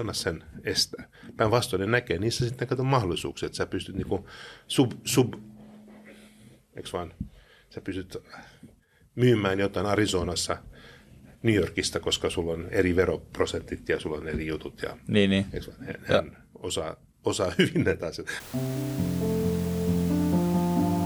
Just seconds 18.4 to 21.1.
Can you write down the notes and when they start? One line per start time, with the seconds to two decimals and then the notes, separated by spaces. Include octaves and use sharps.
18.53 C3
18.76 D4
18.98 F2
19.21 A3
19.43 F2
19.64 A3
19.87 F2
20.10 D4
20.32 F3
20.54 F3
20.76 G2